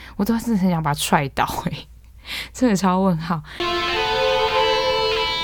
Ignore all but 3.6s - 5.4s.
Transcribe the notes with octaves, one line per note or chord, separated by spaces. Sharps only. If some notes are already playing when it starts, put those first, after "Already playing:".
Already playing: A3 F4
C4
B3 A4 C5
F4
E4
F4
E4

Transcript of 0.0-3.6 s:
我都是很想把它踹倒诶、真的超问号。